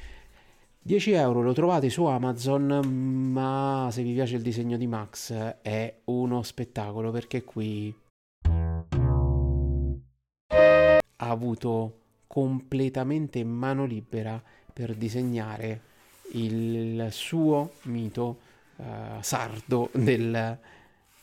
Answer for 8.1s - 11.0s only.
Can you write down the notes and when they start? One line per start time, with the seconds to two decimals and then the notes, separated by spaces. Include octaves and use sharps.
8.45 E2
8.92 C#2 B2
10.52 D#2 D#4 C5 D#5